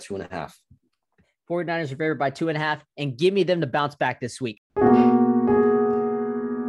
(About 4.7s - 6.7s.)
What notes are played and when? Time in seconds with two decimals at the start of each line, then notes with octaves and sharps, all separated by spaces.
4.76 G#4
4.81 B2 A#3 F#4
5.47 G#4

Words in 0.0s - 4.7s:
two and a half. 49ers are favored by two and a half, and give me them to bounce back this week.